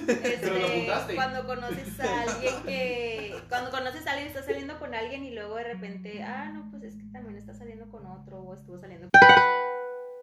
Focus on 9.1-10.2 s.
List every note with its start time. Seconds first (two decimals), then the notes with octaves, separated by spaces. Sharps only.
9.14 G5
9.22 B4
9.29 F#5
9.37 B4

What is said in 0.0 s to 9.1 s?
este, Pero lo apuntaste. cuando conoces a alguien que cuando conoces a alguien estás saliendo con alguien y luego de repente ah no pues es que también está saliendo con otro o estuvo saliendo